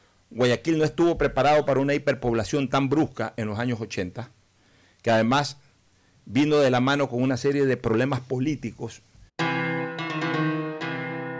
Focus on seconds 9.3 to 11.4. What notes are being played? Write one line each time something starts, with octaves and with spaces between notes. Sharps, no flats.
C3 E3
E3
D#3
C3 E3
D#3
C3 E3